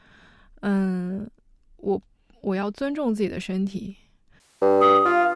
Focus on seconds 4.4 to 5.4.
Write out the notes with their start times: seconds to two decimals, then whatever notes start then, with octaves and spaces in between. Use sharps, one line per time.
4.62 G2
4.81 D#6
5.05 F4 F5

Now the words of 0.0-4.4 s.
嗯，我我要尊重自己的身体。